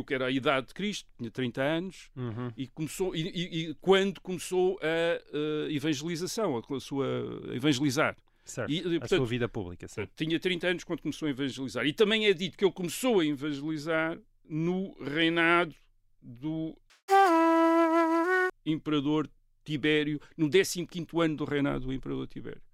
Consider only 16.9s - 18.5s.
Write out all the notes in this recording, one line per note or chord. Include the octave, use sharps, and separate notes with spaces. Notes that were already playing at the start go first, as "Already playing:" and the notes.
G4
E4
F#4